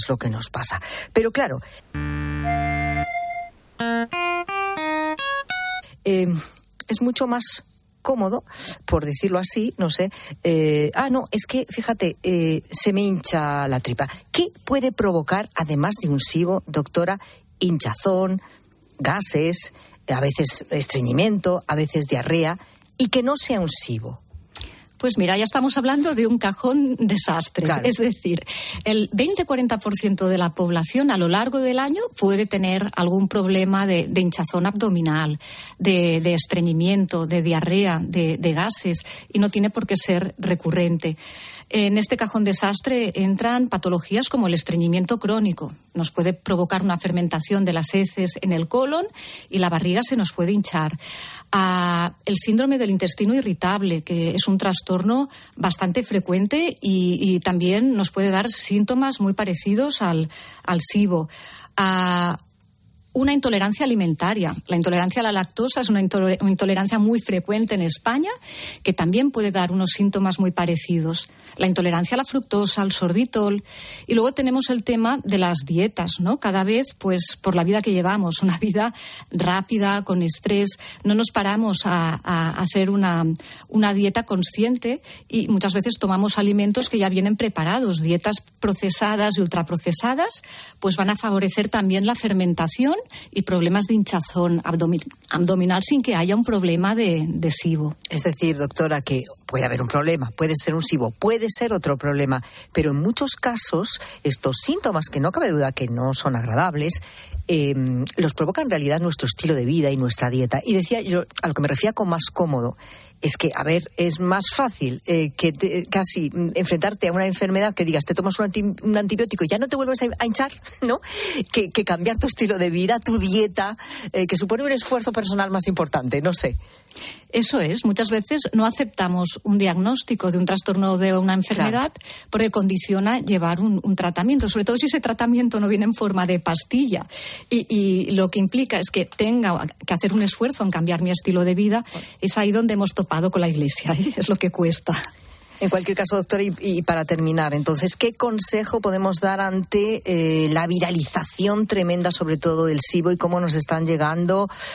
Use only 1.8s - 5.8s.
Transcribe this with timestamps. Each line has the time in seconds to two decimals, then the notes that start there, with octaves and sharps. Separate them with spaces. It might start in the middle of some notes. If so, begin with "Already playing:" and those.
1.94 D2
2.43 F5
3.80 A#3
4.13 F4
4.49 G4
4.77 D#4
5.19 C#5
5.50 F#5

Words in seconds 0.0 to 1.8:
es lo que nos pasa. Pero claro,